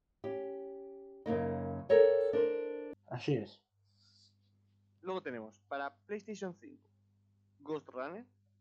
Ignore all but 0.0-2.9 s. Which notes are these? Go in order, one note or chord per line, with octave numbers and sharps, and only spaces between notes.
C#4 G4
F#2 C#3 A#3 D#4
A4 A#4 C#5 G5
D4 A#4 C5